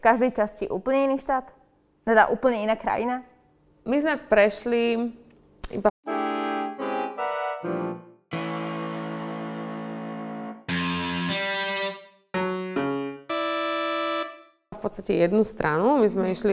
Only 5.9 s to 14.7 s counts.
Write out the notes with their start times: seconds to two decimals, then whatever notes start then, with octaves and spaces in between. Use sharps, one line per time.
6.07 A3 D4 E4 G4 G#4 G5
6.79 G#3 C4 C#4 E4 G4 G#4
7.18 A#4 B4 D5 E5 F#5
7.63 A#2 E3 F3 G3 A3 D4
8.33 E3 A3 C#4
10.69 F2
11.29 G3
12.34 F#3
12.76 C#3
13.30 E4 D5